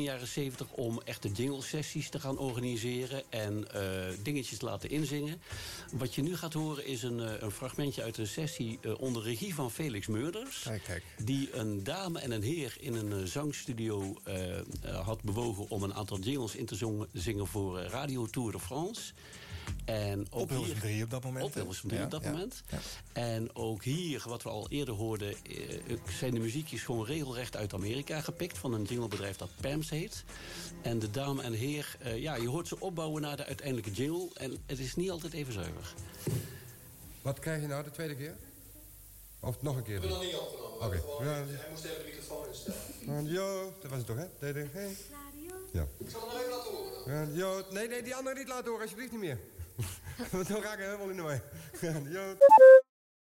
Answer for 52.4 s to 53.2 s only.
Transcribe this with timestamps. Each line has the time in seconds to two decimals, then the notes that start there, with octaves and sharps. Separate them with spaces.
52.41 C#5
52.50 A5
52.59 C5